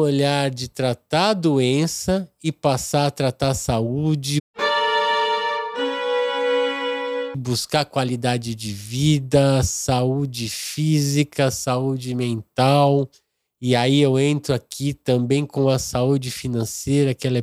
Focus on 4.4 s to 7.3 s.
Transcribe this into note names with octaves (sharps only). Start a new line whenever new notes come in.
A4 A#4 D5
C#4 B4